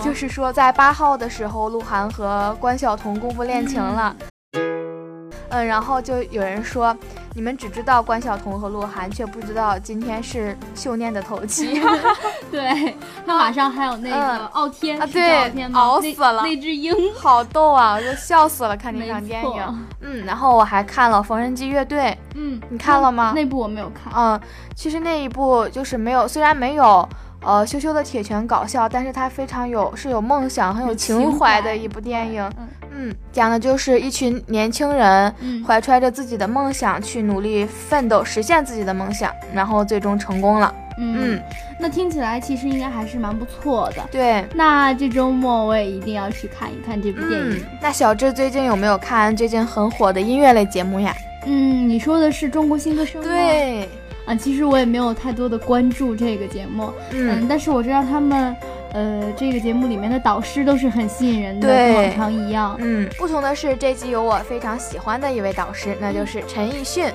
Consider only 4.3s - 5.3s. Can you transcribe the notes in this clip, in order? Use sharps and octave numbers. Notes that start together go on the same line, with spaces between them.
E3 G#4 B4 C#5